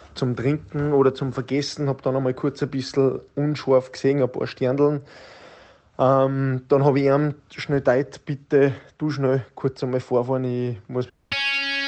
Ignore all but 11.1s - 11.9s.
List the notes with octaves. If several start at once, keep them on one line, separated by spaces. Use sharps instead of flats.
C#4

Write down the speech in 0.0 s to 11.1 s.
zum Trinken oder zum Vergessen, habe dann einmal kurz ein bisschen unscharf gesehen, ein paar Sterndeln. Ähm, dann habe ich ihm schnell Zeit, bitte du schnell kurz einmal vorfahren, ich muss